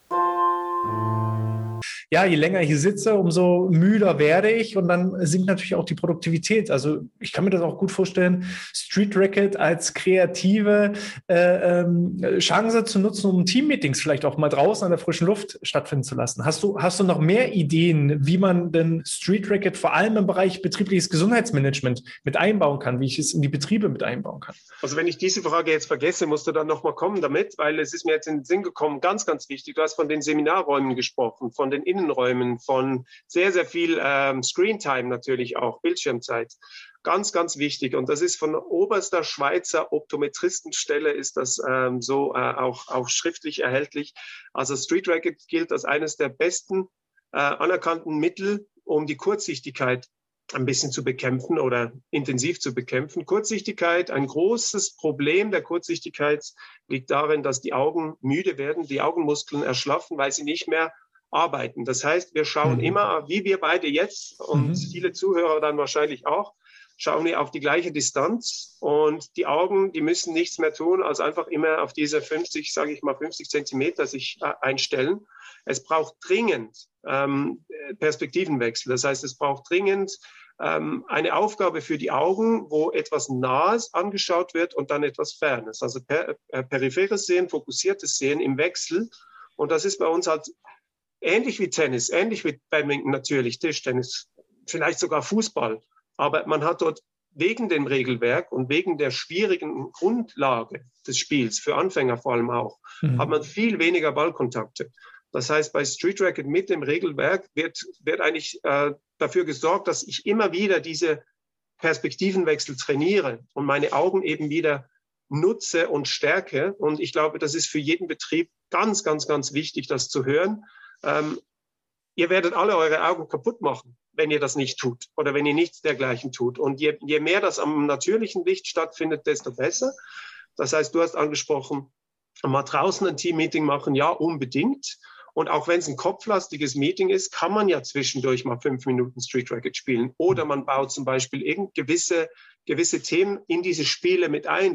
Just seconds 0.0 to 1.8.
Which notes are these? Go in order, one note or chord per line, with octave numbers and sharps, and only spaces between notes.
F4 C5 A5
A2